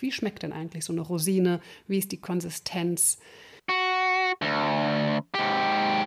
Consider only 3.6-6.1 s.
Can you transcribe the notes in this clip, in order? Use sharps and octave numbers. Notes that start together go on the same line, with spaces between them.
F#4
D2
G#2 G4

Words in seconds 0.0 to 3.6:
Wie schmeckt denn eigentlich so eine Rosine? Wie ist die Konsistenz?